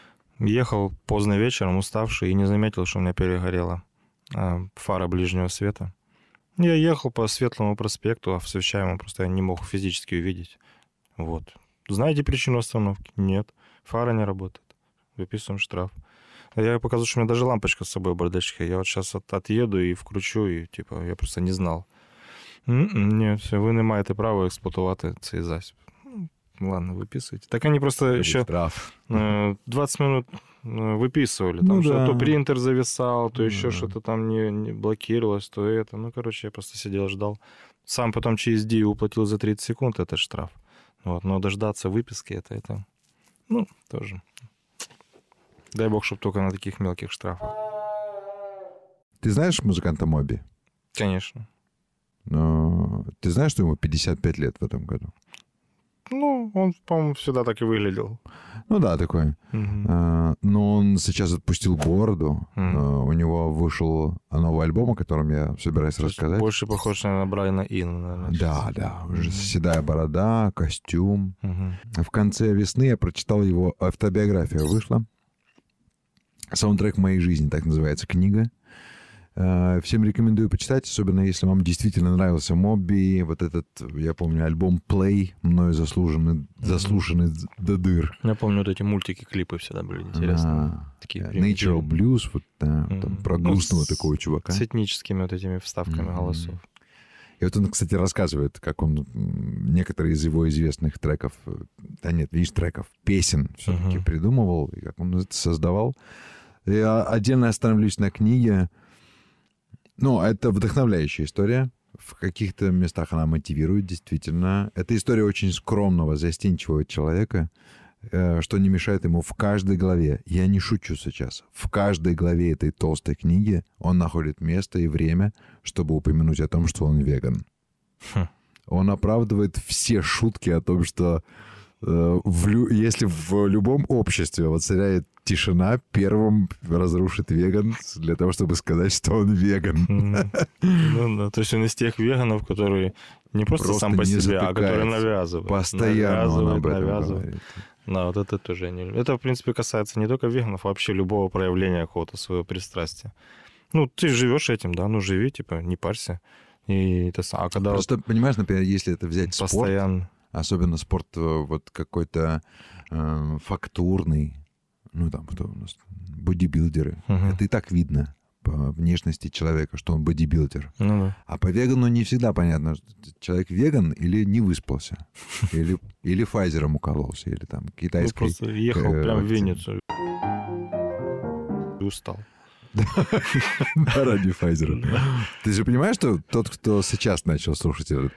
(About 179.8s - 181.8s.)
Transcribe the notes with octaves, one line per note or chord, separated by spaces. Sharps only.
A#5
F3
G#5
G#2 G5
F3
F2 D#5
C5
C3 F3
C5
D#2 A#4
D3 G3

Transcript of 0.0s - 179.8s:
Ехал поздно вечером, уставший, и не заметил, что у меня перегорела а, фара ближнего света. Я ехал по Светлому проспекту, освещаемому, просто я не мог физически увидеть. Вот. Знаете причину остановки? Нет. Фара не работает Выписываем штраф. А Я показываю, что у меня даже лампочка с собой в бардачке. Я вот сейчас от, отъеду и вкручу, и типа я просто не знал. М-м, Ні, все, ви не маєте права експлуатувати цей засіб. Ну, Ладно, выписывайте. Так они просто еще Штраф. э, 20 минут э, выписывали. Там Ну что да. то принтер зависал, то Ну еще да. что-то там не, не блокировалось, то это. Ну, короче, я просто сидел, ждал. Сам потом через Ди уплатил за 30 секунд этот штраф. Вот, но дождаться выписки, это, это, ну, тоже. Дай бог, чтобы только на таких мелких штрафах. Ты знаешь музыканта Моби? Конечно. Но ты знаешь, что ему 55 лет в этом году? Ну, он, по-моему, всегда так и выглядел. Ну да, такой. Мгм. А, Но он сейчас отпустил бороду. Мгм. А, У него вышел новый альбом, о котором я собираюсь То рассказать. Больше похож наверное, на Брайана наверное. Да, да, уже седая борода, костюм. Мгм. В конце весны я прочитал его автобиография вышла. Саундтрек моей жизни, так называется книга. Э, Всем рекомендую почитать, особенно если вам действительно нравился Мобби. Вот этот, я помню, альбом Play, мною заслуженный, заслушанный до дыр. Я помню, вот эти мультики, клипы всегда были интересные. А, Такие э. Natural Blues, вот да, Мгм. там про Ну, грустного с- такого чувака. С этническими вот этими вставками Мгм. голосов. И вот он, кстати, рассказывает, как он некоторые из его известных треков, э, да нет, видишь, треков, песен все-таки Мгм. придумывал, и как он это создавал. Я отдельно остановлюсь на книге. Ну, это вдохновляющая история. В каких-то местах она мотивирует, действительно. Это история очень скромного, застенчивого человека, э, что не мешает ему в каждой главе. Я не шучу сейчас. В каждой главе этой толстой книги он находит место и время, чтобы упомянуть о том, что он веган. Хм. Он оправдывает все шутки о том, что э, в если в любом обществе воцаряет тишина, первым разрушит веган для того, чтобы сказать, что он веган. Ну да, то есть он из тех веганов, которые не просто, Просто сам по себе, а которые навязывают. Постоянно он Навязывают, об этом навязывают. говорит. Да, вот это тоже не. Это, в принципе, касается не только веганов, а вообще любого проявления какого-то своего пристрастия. Ну, ты живешь этим, да, ну живи, типа, не парься. И это. А когда вот Просто, понимаешь, например, если это взять спорт, постоянно... особенно спорт э, вот какой-то э, фактурный, ну там кто у нас, бодибилдеры, Мгм. это и так видно по внешности человека, что он бодибилдер. Ну да. А по вегану не всегда понятно, человек веган или не выспался, или, или Файзером укололся, или там Ну, китайской... просто ехал э, прям в вакциной. Винницу и